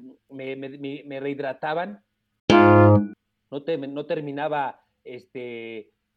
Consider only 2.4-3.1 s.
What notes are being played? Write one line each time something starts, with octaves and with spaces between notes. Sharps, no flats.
G#2 F4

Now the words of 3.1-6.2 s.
no, no terminaba este,